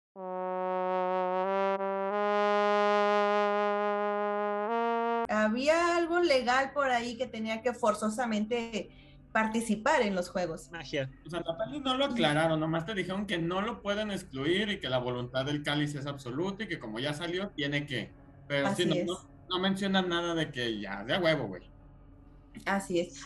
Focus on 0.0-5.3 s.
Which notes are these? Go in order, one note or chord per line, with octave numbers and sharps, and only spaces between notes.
F#3
G3
G3
G#3
A#3